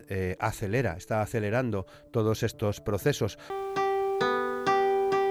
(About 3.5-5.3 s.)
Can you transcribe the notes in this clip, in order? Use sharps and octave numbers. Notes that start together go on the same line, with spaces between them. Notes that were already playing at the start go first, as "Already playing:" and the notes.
Already playing: G4
G4
B3
G4
G4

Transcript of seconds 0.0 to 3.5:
eh, acelera, está acelerando todos estos procesos.